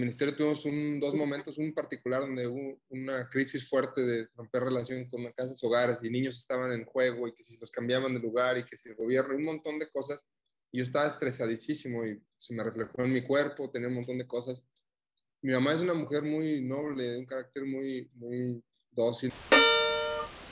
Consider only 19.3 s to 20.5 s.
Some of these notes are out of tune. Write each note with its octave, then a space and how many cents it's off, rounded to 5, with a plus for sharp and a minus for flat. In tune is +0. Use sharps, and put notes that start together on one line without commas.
A#4 -15 D5 +40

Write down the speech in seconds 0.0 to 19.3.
ministerio tuvimos un, dos momentos, un particular donde hubo una crisis fuerte de romper relación con casas hogares y niños estaban en juego y que si los cambiaban de lugar y que si el gobierno, un montón de cosas. Y yo estaba estresadísimo y se me reflejó en mi cuerpo, tenía un montón de cosas. Mi mamá es una mujer muy noble, de un carácter muy, muy dócil,